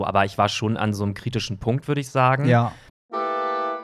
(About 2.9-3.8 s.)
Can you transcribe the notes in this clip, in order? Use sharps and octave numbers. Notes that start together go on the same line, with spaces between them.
A3 A#3 E4 G4 A4 B4